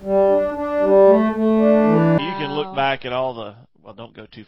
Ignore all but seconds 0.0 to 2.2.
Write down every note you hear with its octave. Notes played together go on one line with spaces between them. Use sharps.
G3
D4
D4
G3
A3
A3
D4
E3